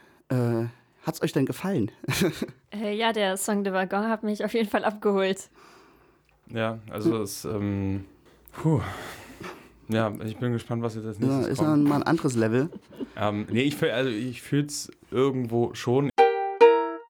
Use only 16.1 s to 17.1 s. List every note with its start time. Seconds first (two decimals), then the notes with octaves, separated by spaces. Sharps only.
16.18 G4 A#4 G5
16.61 E4 A#4 A#5